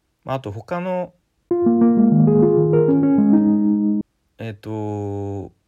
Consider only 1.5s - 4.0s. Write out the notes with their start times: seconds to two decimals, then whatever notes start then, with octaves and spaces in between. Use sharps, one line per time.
1.51 F4
1.66 A#3
1.81 A#3
1.97 G#3
2.12 D#3
2.27 G#4
2.42 F4
2.57 D#3
2.73 A#4
2.88 C#4
3.03 C#4
3.18 G#3
3.33 D#4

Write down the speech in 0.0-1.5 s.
まあ、あと他の、